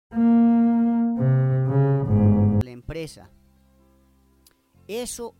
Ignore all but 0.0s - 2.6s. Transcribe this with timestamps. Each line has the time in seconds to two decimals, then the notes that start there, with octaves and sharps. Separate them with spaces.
0.15 A#3
1.17 C3
1.67 C#3
2.06 G1 G#2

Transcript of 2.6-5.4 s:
la empresa. Eso,